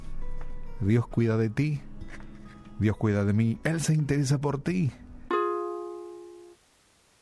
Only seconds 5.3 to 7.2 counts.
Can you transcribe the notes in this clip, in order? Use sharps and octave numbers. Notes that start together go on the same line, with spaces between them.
F4 G#4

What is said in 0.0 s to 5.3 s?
Dios cuida de ti, Dios cuida de mí, Él se interesa por ti